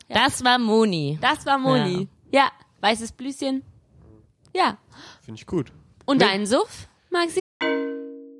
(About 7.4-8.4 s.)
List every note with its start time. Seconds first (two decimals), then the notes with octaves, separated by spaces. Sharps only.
7.61 C#4 E4 A#4 D#5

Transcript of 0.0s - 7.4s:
Ja. Das war Moni. Das war Moni. Ja. Weißes Blüschen. Ja. Finde ich gut. Und Nee. dein Suff, Maxi?